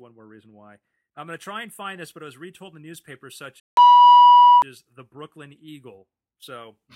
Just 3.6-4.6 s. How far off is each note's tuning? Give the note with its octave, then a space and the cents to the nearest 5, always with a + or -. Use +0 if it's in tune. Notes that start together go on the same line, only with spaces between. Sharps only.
B5 -20